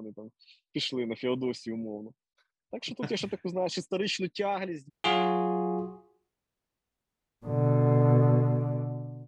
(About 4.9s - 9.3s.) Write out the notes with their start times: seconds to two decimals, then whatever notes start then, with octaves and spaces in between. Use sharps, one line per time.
5.04 F#3 F4 F#4 G#4
7.46 B2 D3